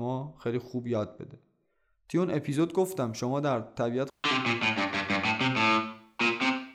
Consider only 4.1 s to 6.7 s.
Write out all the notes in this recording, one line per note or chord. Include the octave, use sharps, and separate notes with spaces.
D3
C3
A#2
A2
G2
G2
G2
A2
C3
A2
A#2
C3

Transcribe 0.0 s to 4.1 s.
ما خیلی خوب یاد بده. توی اون اپیزود گفتم شما در طبیعت